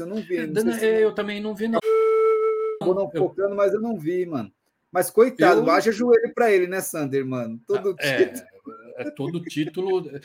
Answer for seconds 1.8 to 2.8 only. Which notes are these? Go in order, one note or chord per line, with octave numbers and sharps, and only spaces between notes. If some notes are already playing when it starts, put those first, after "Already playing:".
A4